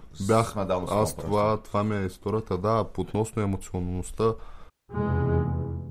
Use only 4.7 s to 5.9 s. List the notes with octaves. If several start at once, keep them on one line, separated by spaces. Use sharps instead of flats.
F1 E2 B2 G#3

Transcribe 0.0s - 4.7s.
бях, медал аз това, това ми е историята, да, относно емоционалността.